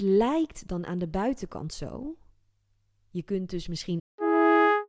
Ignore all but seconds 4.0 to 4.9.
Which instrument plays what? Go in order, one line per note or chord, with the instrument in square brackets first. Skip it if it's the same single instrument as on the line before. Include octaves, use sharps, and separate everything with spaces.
[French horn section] E4 [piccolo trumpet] G#4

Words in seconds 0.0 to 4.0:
lijkt dan aan de buitenkant zo, je kunt dus misschien